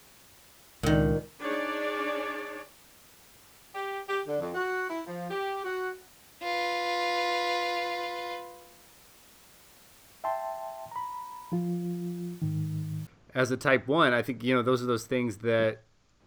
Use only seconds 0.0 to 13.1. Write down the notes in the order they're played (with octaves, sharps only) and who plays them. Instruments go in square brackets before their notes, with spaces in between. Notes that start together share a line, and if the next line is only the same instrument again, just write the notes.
[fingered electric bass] C#2 [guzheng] A#2 D#3
[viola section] D4 D#4 G#4 C#5 D5
[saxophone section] G4
G4
D3
F2
F#4
E4
F3
G4
F#4
[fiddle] F4 B4
[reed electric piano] E5 G5 A5 C6
A#5 B5
F3 F4
G#2 D#3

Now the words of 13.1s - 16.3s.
as a type one, I think you know those are those things that